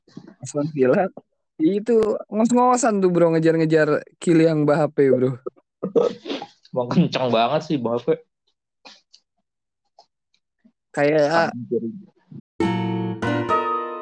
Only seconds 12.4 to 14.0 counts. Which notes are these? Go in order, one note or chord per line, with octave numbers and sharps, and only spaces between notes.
A#2 F#3 E4 A4
A#2 B3 D4 F4 A#4 B4
A4 A#4 D#5